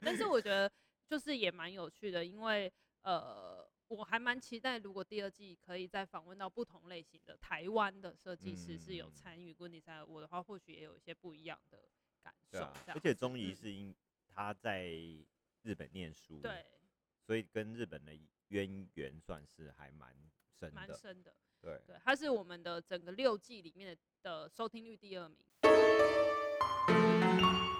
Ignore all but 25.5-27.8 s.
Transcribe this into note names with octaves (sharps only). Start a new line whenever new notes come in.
D#4 E4 A4 C#5
D5
C6
F3 A3
F#3
C#6 F7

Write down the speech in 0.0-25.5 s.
但是我觉得就是也蛮有趣的，因为。呃，我还蛮期待，如果第二季可以再访问到不同类型的台湾的设计师是有参与 Good Design，我的话或许也有一些不一样的 感受。啊、而且钟仪是因他在日本念书，对，所以跟日本的渊源算是还蛮深的，蛮深的。对对，他是我们的整个六季里面的的收听率第二名。